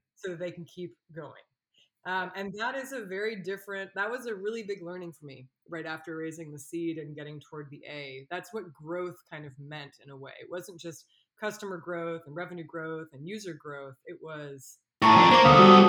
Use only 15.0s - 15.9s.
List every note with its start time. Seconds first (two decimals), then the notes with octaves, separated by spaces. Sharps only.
15.02 A2 A5 A#5 C#6
15.16 F2 D4
15.31 A#3 C5 D6
15.45 D2 B3 A4 F5 D#6
15.59 G3 F#4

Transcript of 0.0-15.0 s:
so they can keep going. Um, and that is a very different, that was a really big learning for me right after raising the seed and getting toward the A. That's what growth kind of meant in a way. It wasn't just customer growth and revenue growth and user growth, it was